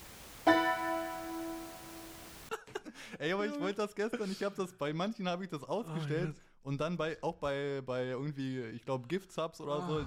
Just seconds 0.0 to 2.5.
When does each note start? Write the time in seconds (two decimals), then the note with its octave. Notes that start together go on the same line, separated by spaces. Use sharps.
0.47 E4 F#5 B5 A6